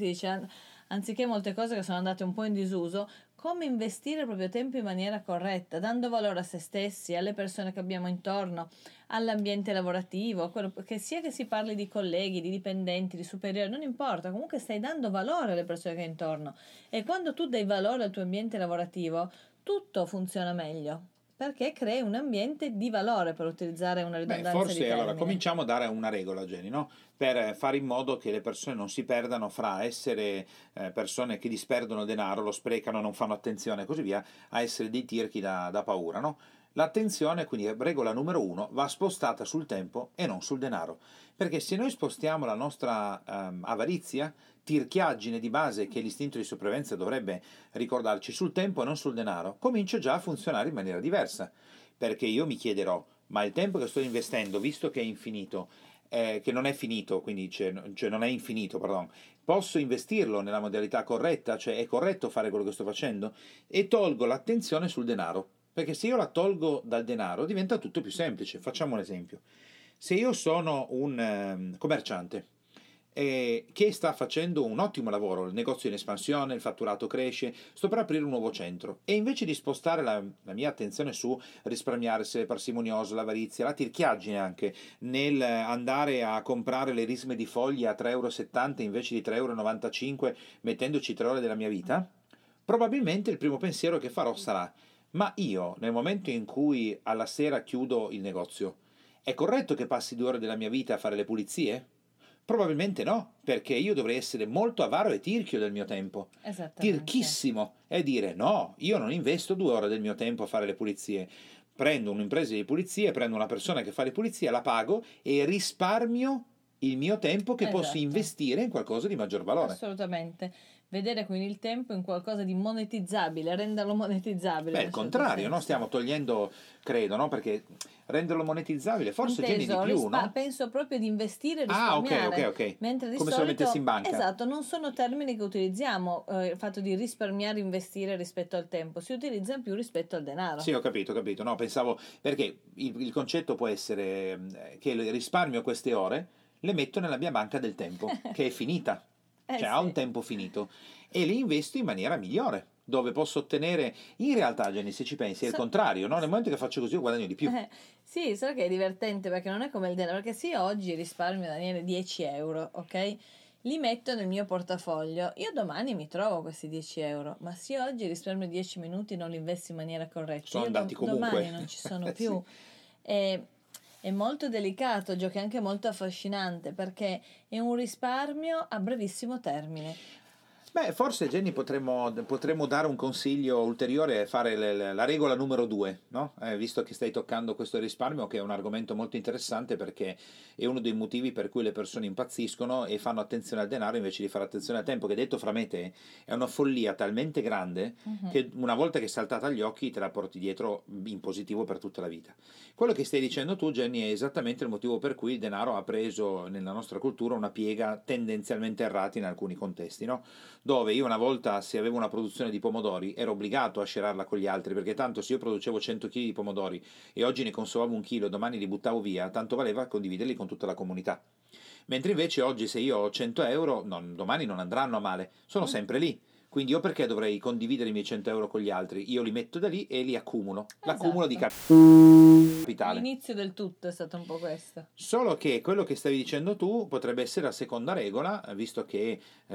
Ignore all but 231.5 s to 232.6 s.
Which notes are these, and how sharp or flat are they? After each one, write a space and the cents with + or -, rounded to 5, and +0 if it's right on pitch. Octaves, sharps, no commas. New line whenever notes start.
E3 -45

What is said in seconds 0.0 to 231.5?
dice, an- anziché molte cose che sono andate un po' in disuso, come investire il proprio tempo in maniera corretta, dando valore a se stessi, alle persone che abbiamo intorno, all'ambiente lavorativo, che sia che si parli di colleghi, di dipendenti, di superiori, non importa, comunque stai dando valore alle persone che hai intorno. E quando tu dai valore al tuo ambiente lavorativo, tutto funziona meglio. Perché crei un ambiente di valore per utilizzare una Beh, ridondanza di forse allora cominciamo a dare una regola, Jenny, no? Per fare in modo che le persone non si perdano fra essere eh, persone che disperdono denaro, lo sprecano, non fanno attenzione e così via, a essere dei tirchi da, da paura. No? L'attenzione, quindi regola numero uno, va spostata sul tempo e non sul denaro. Perché se noi spostiamo la nostra ehm, avarizia, tirchiaggine di base che l'istinto di sopravvivenza dovrebbe ricordarci sul tempo e non sul denaro, comincia già a funzionare in maniera diversa. Perché io mi chiederò, ma il tempo che sto investendo, visto che è infinito, eh, che non è finito, quindi cioè, cioè non è infinito, pardon, posso investirlo nella modalità corretta, cioè è corretto fare quello che sto facendo? E tolgo l'attenzione sul denaro. Perché se io la tolgo dal denaro diventa tutto più semplice. Facciamo un esempio. Se io sono un ehm, commerciante eh, che sta facendo un ottimo lavoro, il negozio è in espansione, il fatturato cresce, sto per aprire un nuovo centro e invece di spostare la, la mia attenzione su risparmiare, essere parsimonioso, l'avarizia, la tirchiaggine anche, nel andare a comprare le risme di foglia a 3,70 euro invece di 3,95 euro mettendoci tre ore della mia vita, probabilmente il primo pensiero che farò sarà ma io nel momento in cui alla sera chiudo il negozio, è corretto che passi due ore della mia vita a fare le pulizie? Probabilmente no, perché io dovrei essere molto avaro e tirchio del mio tempo. Tirchissimo. E dire no, io non investo due ore del mio tempo a fare le pulizie. Prendo un'impresa di pulizie, prendo una persona che fa le pulizie, la pago e risparmio il mio tempo che posso Esatto. investire in qualcosa di maggior valore. Assolutamente. Vedere quindi il tempo in qualcosa di monetizzabile, renderlo monetizzabile. Beh, il certo contrario, no? stiamo togliendo, credo, no? perché renderlo monetizzabile forse tiene di Inteso, più, rispa- no? penso proprio di investire e Ah, ok, risparmiare. ok, ok. Mentre di Come se lo solito, mettessi in banca. Esatto, non sono termini che utilizziamo, eh, il fatto di risparmiare, investire rispetto al tempo, si utilizzano più rispetto al denaro. Sì, ho capito, ho capito. No, pensavo perché il, il concetto può essere eh, che risparmio queste ore, le metto nella mia banca del tempo, che è finita, Eh, cioè ha sì. un tempo finito, e le investo in maniera migliore, dove posso ottenere. In realtà, Jenny, se ci pensi, è il So- contrario, no? Nel momento che faccio così, io guadagno di più. Eh, sì, solo che è divertente perché non è come il denaro, perché se io oggi risparmio Daniele 10 euro, ok? Li metto nel mio portafoglio, io domani mi trovo questi 10 euro, ma se oggi risparmio 10 minuti non li investo in maniera corretta, Sono io andati comunque. domani non ci sono più. E- è molto delicato, gioco è anche molto affascinante perché è un risparmio a brevissimo termine. Beh, forse Jenny potremmo, potremmo dare un consiglio ulteriore e fare le- le- la regola numero due, no? Eh, visto che stai toccando questo risparmio, che è un argomento molto interessante perché è uno dei motivi per cui le persone impazziscono e fanno attenzione al denaro invece di fare attenzione al tempo, che detto fra me te è una follia talmente grande che una volta che è saltata agli occhi te la porti dietro in positivo per tutta la vita. Quello che stai dicendo tu, Jenny, è esattamente il motivo per cui il denaro ha preso nella nostra cultura una piega tendenzialmente errata in alcuni contesti, no? Dove io una volta se avevo una produzione di pomodori ero obbligato a scerarla con gli altri perché tanto se io producevo 100 kg di pomodori e oggi ne consumavo un chilo e domani li buttavo via tanto valeva condividerli con tutta la comunità. Mentre invece oggi se io ho 100 euro non- domani non andranno a male sono sempre lì quindi io perché dovrei condividere i miei 100 euro con gli altri io li metto da lì e li accumulo l'accumulo di Esatto.